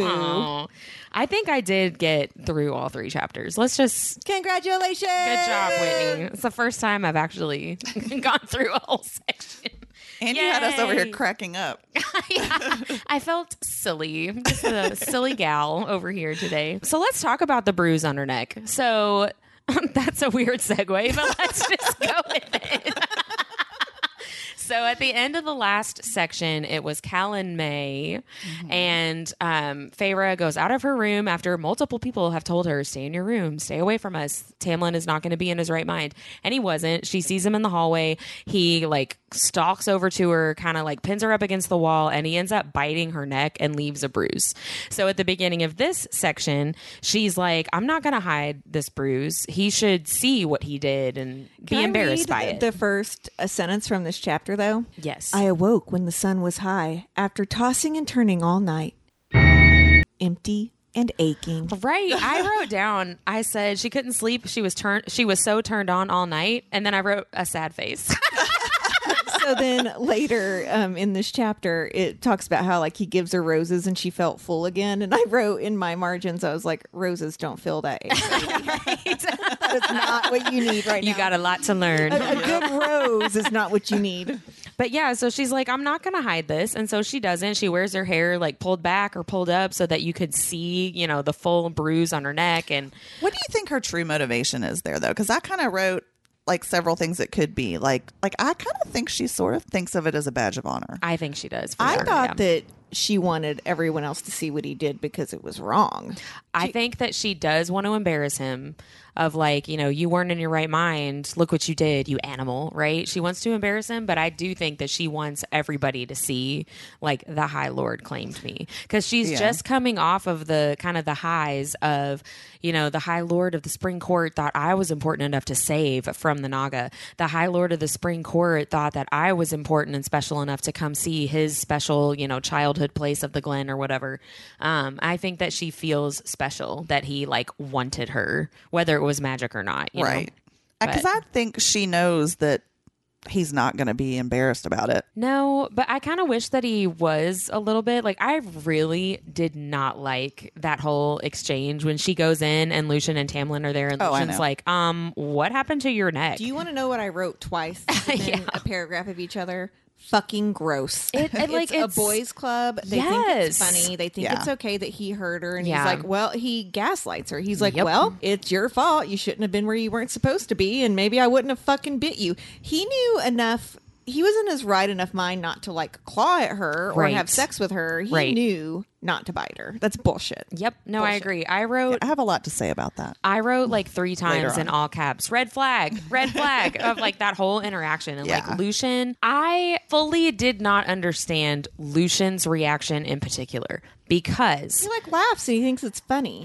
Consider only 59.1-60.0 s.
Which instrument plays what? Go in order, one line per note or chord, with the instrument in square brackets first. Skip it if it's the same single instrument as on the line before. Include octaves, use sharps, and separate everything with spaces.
[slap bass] D#2 A2 C3 [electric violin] A#6 C#7